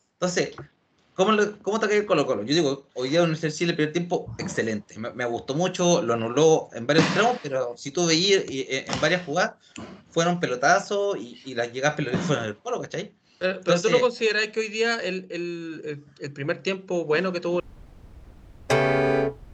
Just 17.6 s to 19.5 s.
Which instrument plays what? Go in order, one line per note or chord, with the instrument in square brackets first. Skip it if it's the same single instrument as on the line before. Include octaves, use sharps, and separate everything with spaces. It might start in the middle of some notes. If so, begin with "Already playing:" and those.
[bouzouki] C#3 A3 [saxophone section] B3 C#4 G4